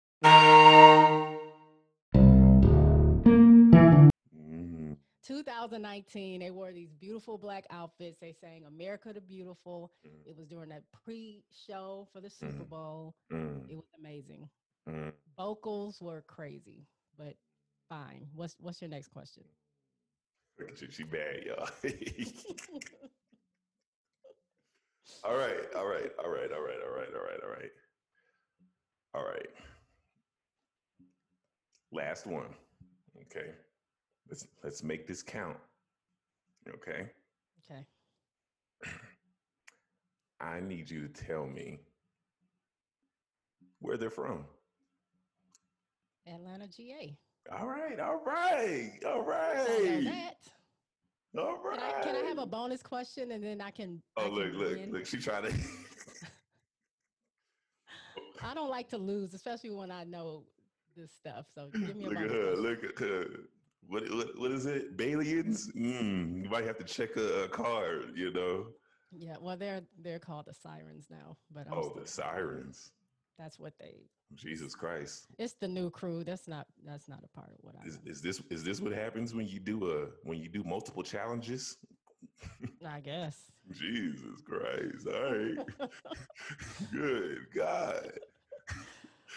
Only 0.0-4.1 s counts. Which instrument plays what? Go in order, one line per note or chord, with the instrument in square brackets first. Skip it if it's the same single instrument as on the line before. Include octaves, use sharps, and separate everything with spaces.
[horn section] D#3 [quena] A#5
[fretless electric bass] C2
D1
A#3
E3
D3